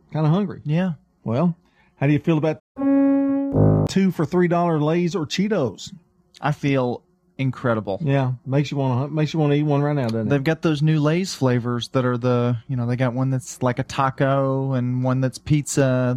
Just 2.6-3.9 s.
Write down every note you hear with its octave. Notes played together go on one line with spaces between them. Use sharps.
C#4
G#1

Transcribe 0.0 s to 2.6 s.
kind of hungry. Yeah. Well, how do you feel about